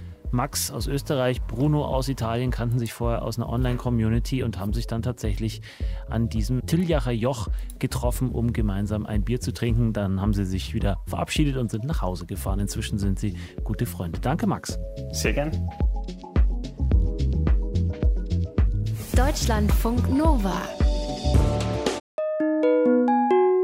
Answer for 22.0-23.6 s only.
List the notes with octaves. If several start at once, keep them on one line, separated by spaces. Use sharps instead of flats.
D#5
D#4
B4
B3
G#5
F#4